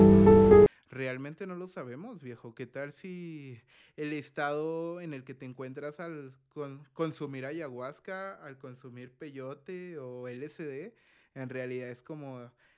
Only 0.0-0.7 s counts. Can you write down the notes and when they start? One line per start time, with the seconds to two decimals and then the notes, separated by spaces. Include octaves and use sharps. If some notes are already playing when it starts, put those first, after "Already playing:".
Already playing: G2 E3 G3 A4
0.26 A4
0.51 G#4